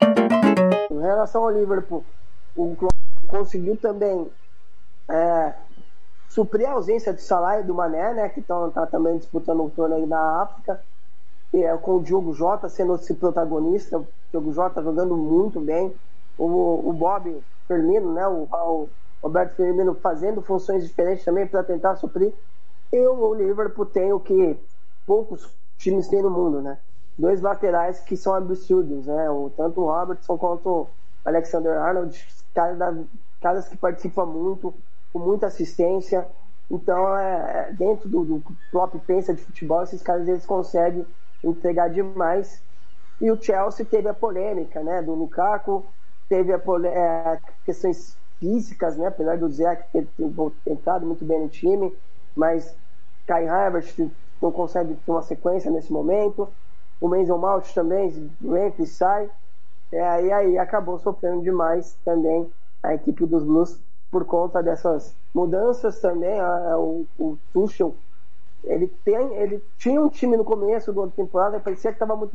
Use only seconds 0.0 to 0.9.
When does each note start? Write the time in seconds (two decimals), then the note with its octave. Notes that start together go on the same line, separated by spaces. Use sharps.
0.02 A3 A#3 D5
0.16 G3 A3 A#3 F4 A#4
0.30 A#3 E5 C6
0.42 G#3 C#4 E4 G#4 A4
0.57 F#3
0.72 G#4 D#5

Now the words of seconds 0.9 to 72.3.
Em relação ao Liverpool, o Klopp conseguiu também é, suprir a ausência de Salah e do Mané, né, que estão tá também disputando o torneio da África, e, é, com o Diogo Jota sendo esse protagonista, o Diogo Jota jogando muito bem, o, o Bob Firmino, né, o, o Roberto Firmino fazendo funções diferentes também para tentar suprir. E o Liverpool tem o que poucos times têm no mundo, né? dois laterais que são absurdos, né? O, tanto o Robertson quanto o Alexander Arnold, caras, que participam muito, com muita assistência. Então, é, é, dentro do, do próprio pensa de futebol, esses caras eles conseguem entregar demais. E o Chelsea teve a polêmica, né, do Lukaku, teve a é, questões físicas, né, apesar do Zé ter, ter entrado muito bem no time, mas Kai Havertz não consegue ter uma sequência nesse momento. O Mason Mount também entra e sai. É, e aí acabou sofrendo demais também a equipe dos Blues por conta dessas mudanças também. a- a- o, o Tuchel ele tem, ele tinha um time no começo do ano temporada, parecia que estava muito